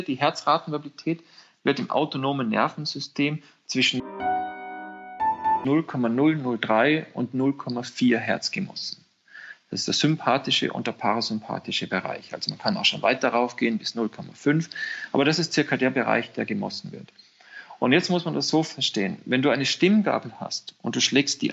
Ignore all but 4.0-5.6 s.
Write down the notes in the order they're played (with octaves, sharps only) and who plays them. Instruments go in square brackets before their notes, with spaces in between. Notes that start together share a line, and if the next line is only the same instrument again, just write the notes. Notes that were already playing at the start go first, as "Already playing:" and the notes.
Already playing: [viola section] G3 C4 D#4 G4
[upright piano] F#5
[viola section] E3 G3 B3 F#4 B4 [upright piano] A5
[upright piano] A5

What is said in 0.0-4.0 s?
die Herzratenvariabilität, wird im autonomen Nervensystem zwischen